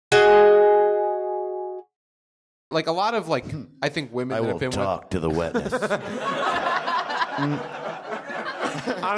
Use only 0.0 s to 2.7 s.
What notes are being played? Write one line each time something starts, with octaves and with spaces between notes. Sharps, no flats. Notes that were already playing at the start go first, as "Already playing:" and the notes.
F#4 G#4 D#5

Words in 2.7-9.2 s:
Like a lot of like, I think women I that will have been talk to the wetness. with.